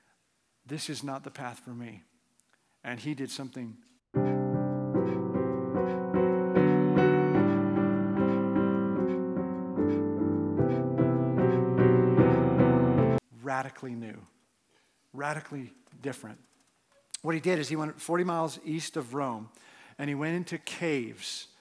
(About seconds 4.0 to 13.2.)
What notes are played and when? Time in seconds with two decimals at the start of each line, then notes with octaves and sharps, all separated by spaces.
4.14 C3 G3 D4 G4
4.53 C3 G3 D4 G4
4.94 A2 F#3 C4 G4 B4
5.34 A2 F#3 C4 G4 B4
5.74 F#3 C4 F#4 B4
6.14 F#3 C4 F#4 B4
6.54 D3 F#3 B3 F#4
6.95 D3 F#3 B3 F#4
7.35 A2 G3 D4
7.76 A2 G3 D4
8.15 A2 G3 C4
8.56 A2 G3 C4
8.96 F#3 C4 F#4
9.36 F#3 C4 F#4
9.76 G2 E3 A3 D4 A4
10.16 G2 E3 A3 D4 A4
10.57 C3 E3 B3 E4 G4
10.98 C3 E3 B3 E4 G4
11.37 B2 F#3 C4 G4
11.78 B2 F#3 C4 G4
12.17 E2 C3 F#3 B3
12.58 E2 C3 F#3 B3
12.98 C3 E3 A3 E4